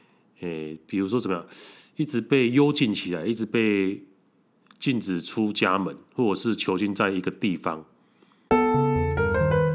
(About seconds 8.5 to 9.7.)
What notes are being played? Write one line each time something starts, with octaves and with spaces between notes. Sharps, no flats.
B3 A4
C#3
E2
G2 A#4
C5
D#3
B4